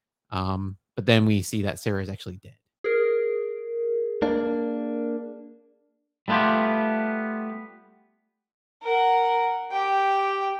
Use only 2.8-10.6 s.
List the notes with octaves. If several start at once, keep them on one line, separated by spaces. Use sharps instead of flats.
G#4 A#4
A#3 D4
G3 A3 B3 F4 G4
A#4 F#5
G4 G5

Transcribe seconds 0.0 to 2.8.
Um, but then we see that Sarah is actually dead.